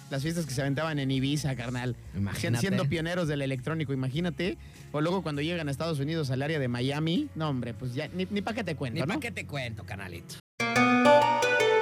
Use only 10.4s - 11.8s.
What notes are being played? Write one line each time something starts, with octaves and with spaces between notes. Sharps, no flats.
A#3
B3
D4
A#5
B4
A4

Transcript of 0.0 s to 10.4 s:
Las fiestas que se aventaban en Ibiza, carnal. Imagínate. Siendo pioneros del electrónico, imagínate. O luego cuando llegan a Estados Unidos al área de Miami. No, hombre, pues ya ni, para qué te cuento, Ni ¿no? para qué te cuento, canalito.